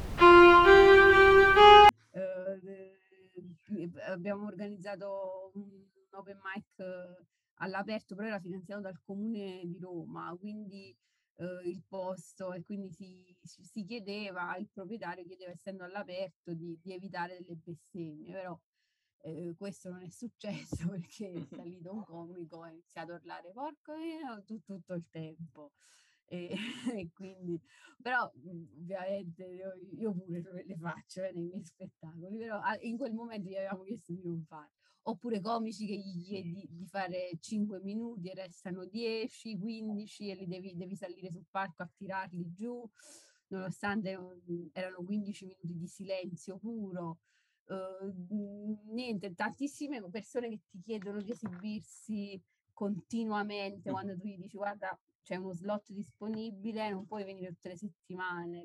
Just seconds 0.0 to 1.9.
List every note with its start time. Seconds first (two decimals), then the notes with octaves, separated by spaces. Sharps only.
0.19 F4
0.65 G4
1.11 G4
1.57 G#4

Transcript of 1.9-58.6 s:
eh, abbiamo organizzato un open mic eh, all'aperto, però era finanziato dal comune di Roma, quindi eh, il posto e quindi si, si, chiedeva, il proprietario chiedeva essendo all'aperto di, di evitare delle bestemmie, però eh, questo non è successo perché è salito un comico e ha iniziato a urlare porco io tutto, tutto il tempo. E, e, quindi, però mhmm, ovviamente io, io pure le faccio eh, nei miei spettacoli, però in quel momento gli avevamo chiesto di non farlo. Oppure comici che gli chiedi di fare 5 minuti e restano 10, 15 e li devi, devi salire sul palco a tirarli giù, nonostante mhmm, erano 15 minuti di silenzio puro. Uh, niente, tantissime persone che ti chiedono di esibirsi continuamente mm. quando tu gli dici guarda c'è uno slot disponibile, non puoi venire tutte le settimane,